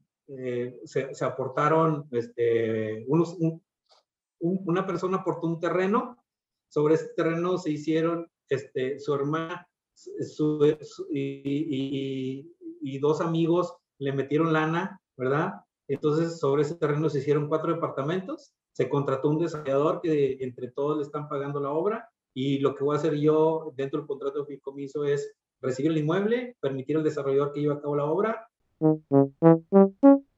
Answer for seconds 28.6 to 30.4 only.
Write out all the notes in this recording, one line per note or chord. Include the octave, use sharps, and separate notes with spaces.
D#3
C#3
E3
G3
C#4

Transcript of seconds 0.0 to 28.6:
eh, se, aportaron, este, unos, un, un, una persona aportó un terreno, sobre ese terreno se hicieron este, su hermana su, y dos amigos le metieron lana, ¿verdad? Entonces, sobre ese terreno se hicieron cuatro departamentos, se contrató un desarrollador que entre todos le están pagando la obra y lo que voy a hacer yo dentro del contrato de fideicomiso es recibir el inmueble, permitir al desarrollador que lleve a cabo la obra